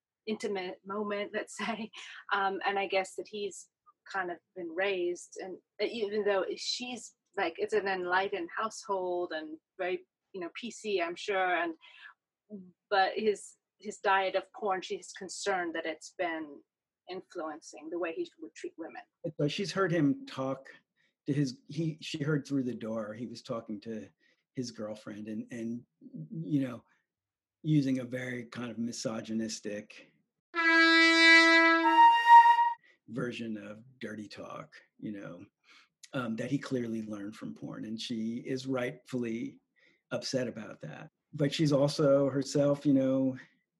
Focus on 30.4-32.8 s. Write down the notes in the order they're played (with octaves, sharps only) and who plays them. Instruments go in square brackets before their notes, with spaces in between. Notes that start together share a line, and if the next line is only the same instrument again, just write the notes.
[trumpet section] E4
[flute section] A#5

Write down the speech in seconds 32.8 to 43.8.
version of dirty talk, you know, um, that he clearly learned from porn. And she is rightfully upset about that. But she's also herself, you know,